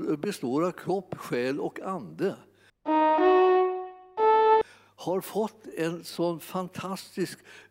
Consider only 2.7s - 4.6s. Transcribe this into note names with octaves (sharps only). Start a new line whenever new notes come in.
D#4
F#4
A4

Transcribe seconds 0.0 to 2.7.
består av kropp, själ och ande